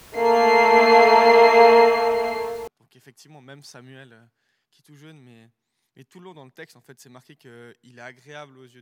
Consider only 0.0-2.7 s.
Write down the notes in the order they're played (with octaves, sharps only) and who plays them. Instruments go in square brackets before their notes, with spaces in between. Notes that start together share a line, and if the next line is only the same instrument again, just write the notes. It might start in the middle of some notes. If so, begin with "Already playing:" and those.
[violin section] A3 A#3 C7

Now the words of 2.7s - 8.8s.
Donc effectivement même Samuel qui est tout jeune, mais, tout le long dans le texte, en fait, c'est marqué qu'il est agréable aux yeux